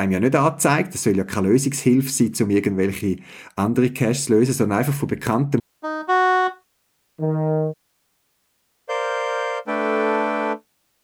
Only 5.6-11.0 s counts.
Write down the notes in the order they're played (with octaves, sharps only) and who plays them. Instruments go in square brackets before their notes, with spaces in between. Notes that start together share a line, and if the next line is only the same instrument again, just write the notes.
[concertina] D#4
F#4
[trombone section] D#3
[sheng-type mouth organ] A#4 C5 D5 F5 G6
A3 D4 A4 B4 G5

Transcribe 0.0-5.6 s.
einem ja nicht angezeigt. Das soll ja keine Lösungshilfe sein, um irgendwelche andere Caches zu lösen, sondern einfach von bekannten